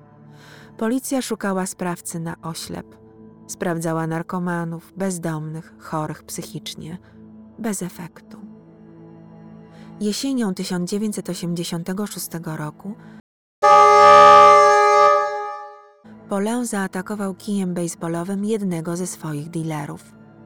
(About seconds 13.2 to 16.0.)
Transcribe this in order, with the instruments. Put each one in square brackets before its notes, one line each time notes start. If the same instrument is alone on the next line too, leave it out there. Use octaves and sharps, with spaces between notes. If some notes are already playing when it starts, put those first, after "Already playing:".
[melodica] G#4 D5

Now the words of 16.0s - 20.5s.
Polę zaatakował kijem baseballowym jednego ze swoich dealerów.